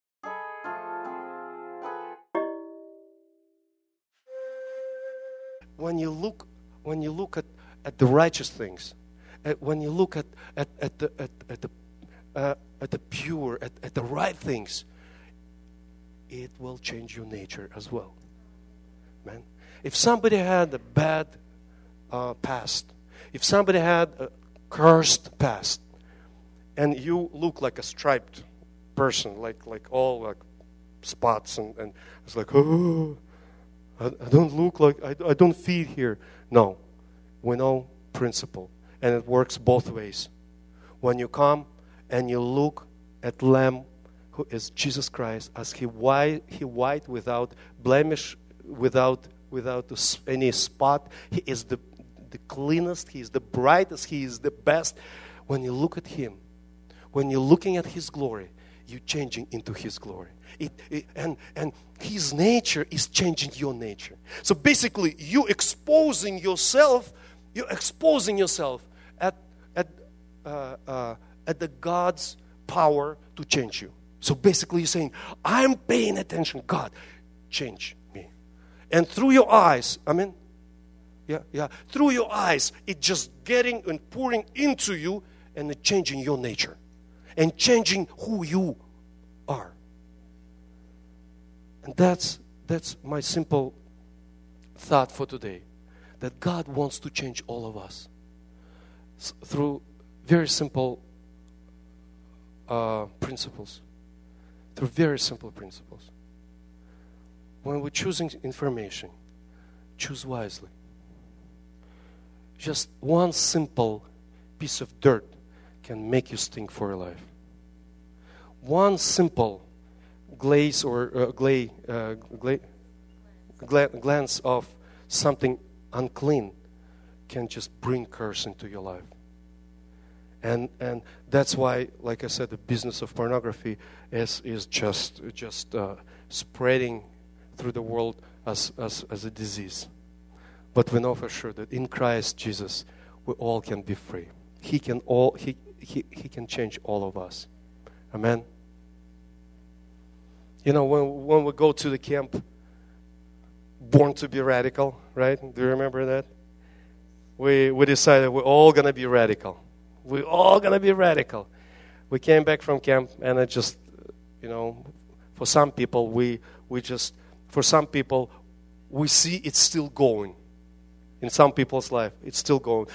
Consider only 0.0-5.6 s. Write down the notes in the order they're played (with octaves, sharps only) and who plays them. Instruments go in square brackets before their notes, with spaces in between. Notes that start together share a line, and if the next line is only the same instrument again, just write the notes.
[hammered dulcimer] G#4 A4 D#5 B5
F3 A3 F4
C4 G#4 C5
G#4 A4 B4 G5
[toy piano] E4 G4 D5 D#5
[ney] C5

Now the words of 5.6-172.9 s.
when you look, when you look at, at the righteous things, at, when you look at, at, at, the, at, at, the, uh, at the pure, at, at the right things, it will change your nature as well. Man, if somebody had a bad uh, past, if somebody had a cursed past, and you look like a striped person, like like all like spots, and, and it's like, oh, I, I don't look like I, I don't fit here. No, we know principle, and it works both ways. When you come and you look at Lamb who is Jesus Christ, as he white, he white without blemish, without without any spot. He is the the cleanest. He is the brightest. He is the best. When you look at him, when you're looking at his glory, you're changing into his glory. It, it, and and his nature is changing your nature. So basically, you exposing yourself. You're exposing yourself at at uh, uh, at the God's power to change you. So basically, you're saying, I'm paying attention. God, change me. And through your eyes, I mean, yeah, yeah, through your eyes, it's just getting and pouring into you and changing your nature and changing who you are. And that's that's my simple thought for today that God wants to change all of us through very simple uh, principles through very simple principles. When we're choosing information, choose wisely. Just one simple piece of dirt can make you stink for your life. One simple glaze or uh, gla- uh, gla- gla- glance of something unclean can just bring curse into your life. And, and that's why, like I said, the business of pornography is, is just, just uh, spreading through the world as, as, as a disease. But we know for sure that in Christ Jesus, we all can be free. He can, all, he, he, he can change all of us. Amen. You know, when, when we go to the camp, born to be radical, right? Do you remember that? We, we decided we're all going to be radical we're all going to be radical. We came back from camp, and it just, you know, for some people, we, we just, for some people, we see it's still going. In some people's life, it's still going.